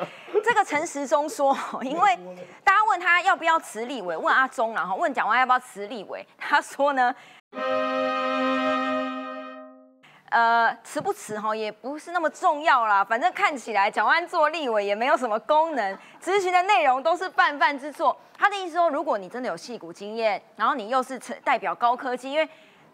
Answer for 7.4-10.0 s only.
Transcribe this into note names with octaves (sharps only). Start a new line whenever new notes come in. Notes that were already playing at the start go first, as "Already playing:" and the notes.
C4 D#5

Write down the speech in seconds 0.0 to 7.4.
这个陈时中说，因为大家问他要不要辞立委，问阿中，然后问蒋万要不要辞立委，他说呢，